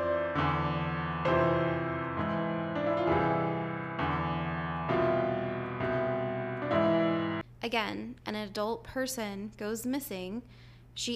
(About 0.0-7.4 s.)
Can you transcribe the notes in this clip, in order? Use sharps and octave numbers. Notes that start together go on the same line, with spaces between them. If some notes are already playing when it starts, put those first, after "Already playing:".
Already playing: F2 E3 C5 D5
E2 D3
F2 C3 E3 C5
G#2 E3
D4
E4
F4
C2 C3 E3 G#4
E2 D3
C2 B2 F4
C2 B2
D4
G#2 E3 E4